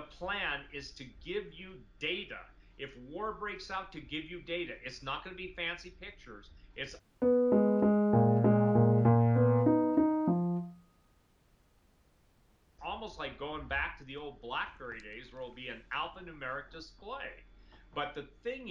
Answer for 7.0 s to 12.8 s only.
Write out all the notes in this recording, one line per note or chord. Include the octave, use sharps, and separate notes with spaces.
B3
G#3
G#3
A#2
G#3
A#2
A#2
B3
D#4
D#4
F3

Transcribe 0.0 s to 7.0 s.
plan is to give you data if war breaks out to give you data, it's not going to be fancy pictures. It's